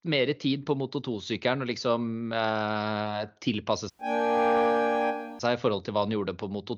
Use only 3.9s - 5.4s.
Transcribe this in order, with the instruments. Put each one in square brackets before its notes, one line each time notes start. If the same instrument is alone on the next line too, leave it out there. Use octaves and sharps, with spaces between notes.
[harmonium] A#3 D4 G5 G#5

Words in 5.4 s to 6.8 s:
seg i forhold til hva han gjorde på Moto